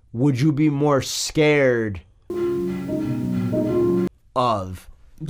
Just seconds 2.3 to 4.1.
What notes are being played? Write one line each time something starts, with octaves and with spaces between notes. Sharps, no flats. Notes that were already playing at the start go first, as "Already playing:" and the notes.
Already playing: G#3 F4
C#3
F#3
C#3
G#3 D#4
B2
F#3
A#2
G#3 D#4
C#3 F4
F#3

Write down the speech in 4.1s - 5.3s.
of?